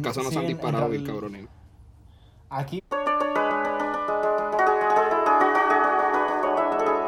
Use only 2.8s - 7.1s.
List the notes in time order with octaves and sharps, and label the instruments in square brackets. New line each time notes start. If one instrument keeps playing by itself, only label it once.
[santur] D4 C#5
D4 D5
D4 C#5
G#3 B4
G#3
D4
D4
D4
G#3
G#3
G#3
G#3
F#4
G#3 G#4
G#3
G#4
G#3 A4
E4
D4 G#4
D4 F#4
D4 F#4
A3 G#4
D4
D4
D4 B4
D4
G#3 C#5
E4 E5
G#3 E5
A4
E4 G#4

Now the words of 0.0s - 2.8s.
casos no se han disparado bien cabronino. Aquí